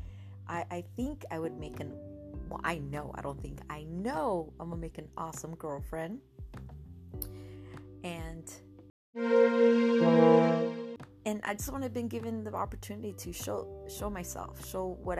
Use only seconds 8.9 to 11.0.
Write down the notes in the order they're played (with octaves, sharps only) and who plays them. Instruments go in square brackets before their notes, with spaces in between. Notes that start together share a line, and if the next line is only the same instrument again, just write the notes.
[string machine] A#3 A#4 C5
[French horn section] E3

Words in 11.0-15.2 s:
and I just want to been given the opportunity to show show myself, show what